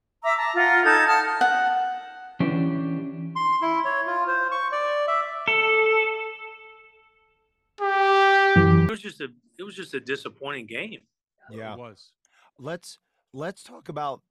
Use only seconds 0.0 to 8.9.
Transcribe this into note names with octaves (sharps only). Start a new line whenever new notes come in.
E5 A#5 D6 E6
A5 A#5
F4 F#5 A#5
D#4 A4 A5 G#6
F#5 A5 D#6 F6
F#5
E3 C#4 D4 G4 D5
C6
E4
C#5
F4
C5
C#6
D5
E5
A4
G4
F#2 E3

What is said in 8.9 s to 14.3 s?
was just a it was just a disappointing game. Yeah. It was. let's let's talk about